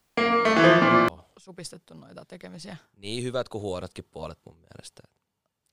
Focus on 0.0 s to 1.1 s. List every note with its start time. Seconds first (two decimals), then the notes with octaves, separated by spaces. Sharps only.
0.17 A#3
0.45 A3
0.56 E3
0.64 F3
0.82 A#2